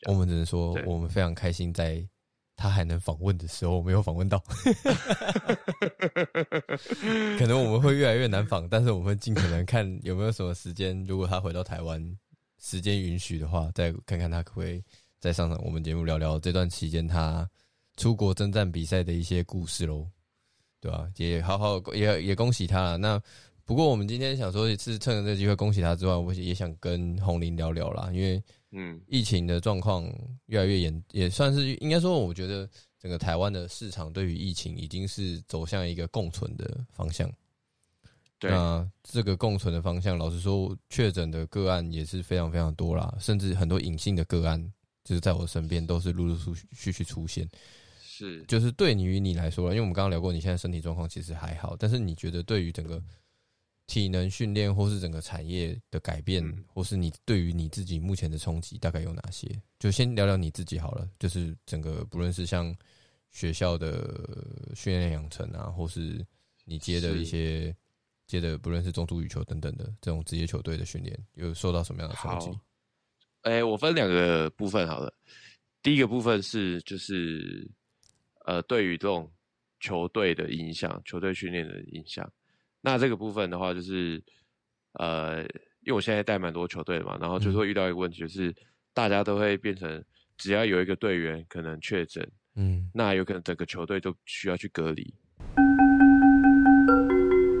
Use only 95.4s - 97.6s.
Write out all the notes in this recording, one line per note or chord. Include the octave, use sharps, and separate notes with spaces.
C#4
C#4
C#4
C#4
C#4
C#4
B4
F#4
F#4